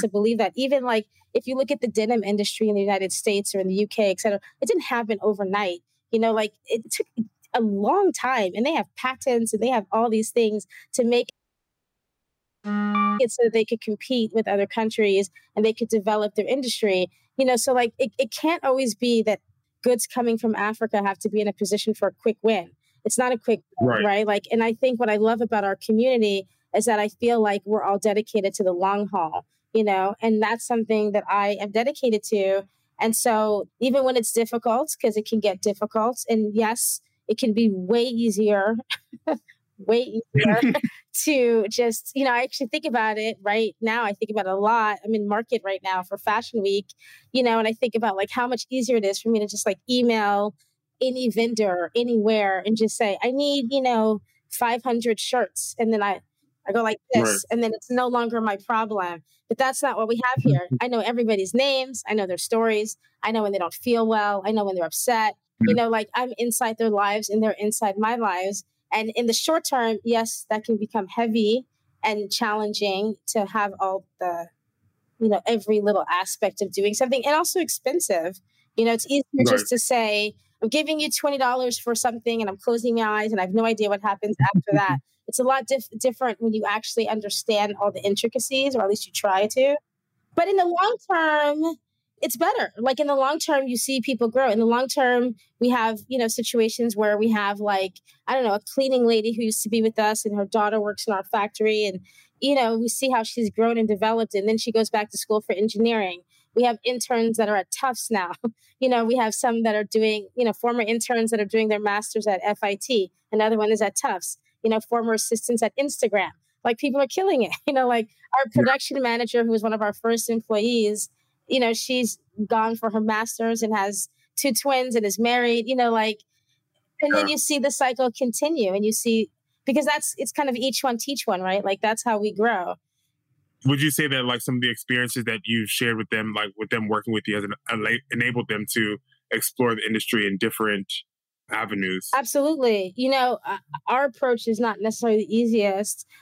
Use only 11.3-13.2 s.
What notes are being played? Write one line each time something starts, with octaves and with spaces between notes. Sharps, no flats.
G#3
D6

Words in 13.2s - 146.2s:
it so that they could compete with other countries and they could develop their industry You know, so like it, it can't always be that goods coming from Africa have to be in a position for a quick win. It's not a quick right. right? Like, and I think what I love about our community is that I feel like we're all dedicated to the long haul, you know, and that's something that I am dedicated to. And so even when it's difficult, because it can get difficult, and yes, it can be way easier, way easier to just, you know, I actually think about it right now. I think about it a lot. I'm in market right now for Fashion Week, you know, and I think about like how much easier it is for me to just like email any vendor anywhere and just say, I need, you know, 500 shirts. And then I, I go like this, right. and then it's no longer my problem. But that's not what we have here. I know everybody's names. I know their stories. I know when they don't feel well. I know when they're upset. You mm. know, like I'm inside their lives and they're inside my lives. And in the short term, yes, that can become heavy and challenging to have all the, you know, every little aspect of doing something and also expensive. You know, it's easier right. just to say, I'm giving you $20 for something and I'm closing my eyes and I have no idea what happens after that. It's a lot diff- different when you actually understand all the intricacies, or at least you try to. But in the long term, it's better. Like in the long term, you see people grow. In the long term, we have, you know, situations where we have like, I don't know, a cleaning lady who used to be with us and her daughter works in our factory. And, you know, we see how she's grown and developed. And then she goes back to school for engineering. We have interns that are at Tufts now. you know, we have some that are doing, you know, former interns that are doing their masters at FIT. Another one is at Tufts you know, former assistants at Instagram. Like people are killing it. You know, like our production manager, who was one of our first employees, you know, she's gone for her master's and has two twins and is married, you know, like, and then you see the cycle continue and you see, because that's, it's kind of each one teach one, right? Like that's how we grow. Would you say that like some of the experiences that you've shared with them, like with them working with you has enabled them to explore the industry in different avenues. Absolutely. You know, uh, our approach is not necessarily the easiest.